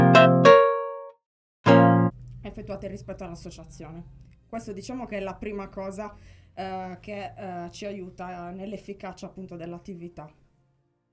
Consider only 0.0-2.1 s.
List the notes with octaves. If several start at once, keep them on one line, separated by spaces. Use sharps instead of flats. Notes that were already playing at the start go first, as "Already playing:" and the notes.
Already playing: C3 F3 A#3
C5 E5
A#4 C#5
A#2 F3 A#3 C#4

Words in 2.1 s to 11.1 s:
effettuate rispetto all'associazione. Questo diciamo che è la prima cosa eh, che eh, ci aiuta nell'efficacia appunto dell'attività.